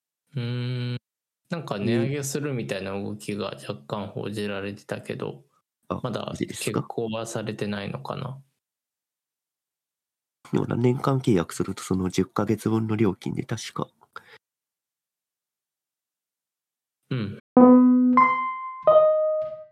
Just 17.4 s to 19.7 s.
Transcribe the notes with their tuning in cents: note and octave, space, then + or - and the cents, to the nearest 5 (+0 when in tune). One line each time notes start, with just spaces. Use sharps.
B3 +25
C6 -10
D#5 -5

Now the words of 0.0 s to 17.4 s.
うんうーんなんか値上げするみたいな動きが若干報じられてたけど、あまだ結か？構はされてないのかな？ような年間契約するとその10ヶ月分の料金で確か うんう